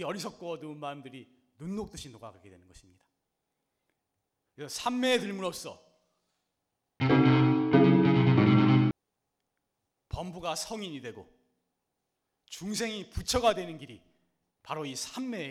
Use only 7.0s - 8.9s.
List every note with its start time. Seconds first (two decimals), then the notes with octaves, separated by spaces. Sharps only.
7.01 C3
7.09 C#3 C4 D#4 F#4 A4
7.25 C3
7.73 C#3 F#3 C4 E4 G#4
7.84 C#3
8.05 C#3
8.16 C3
8.27 C3
8.37 A2 G#3 D#4 F#4
8.47 C3
8.58 C3
8.68 C3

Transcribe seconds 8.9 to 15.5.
범부가 성인이 되고 중생이 부처가 되는 길이 바로 이 삼매에